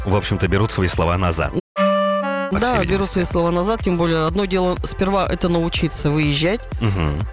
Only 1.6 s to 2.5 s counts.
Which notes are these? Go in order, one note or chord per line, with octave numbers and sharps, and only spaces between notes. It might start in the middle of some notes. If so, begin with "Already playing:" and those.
G3 D5
C#4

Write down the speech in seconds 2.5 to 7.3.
да, беру видимости. свои слова назад, тем более одно дело сперва это научиться выезжать. Мгм.